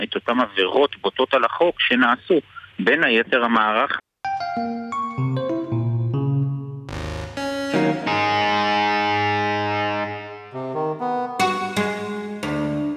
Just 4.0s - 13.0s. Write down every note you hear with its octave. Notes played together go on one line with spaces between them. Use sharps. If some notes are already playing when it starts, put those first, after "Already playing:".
G5
F5
A#3
C#6
C3
C5
E4
A#2
C#3
G#1 D#2
C#4
D#3 F#3 A#3
D#4 G#4
C3
D#3
B3
F#4
G#3
D2